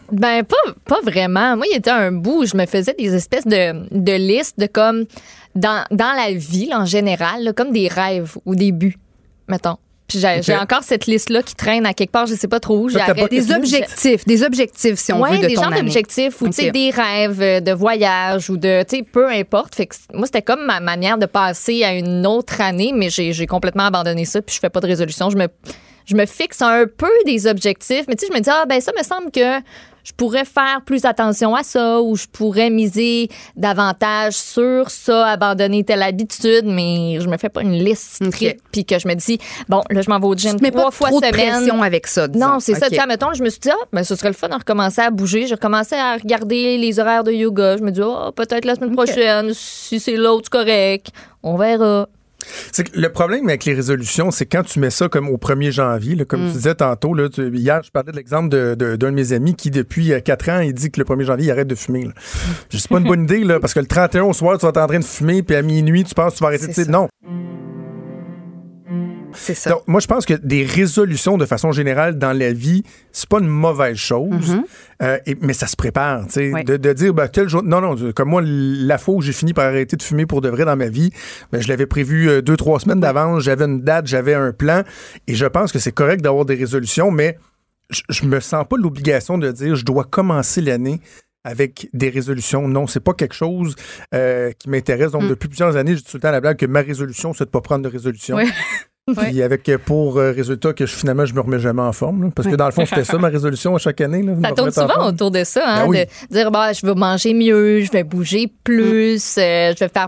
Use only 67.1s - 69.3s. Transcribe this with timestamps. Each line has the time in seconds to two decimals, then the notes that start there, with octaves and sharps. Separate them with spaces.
67.23 D2 C3 E3 F3
68.05 F3
68.86 D2 D3 F3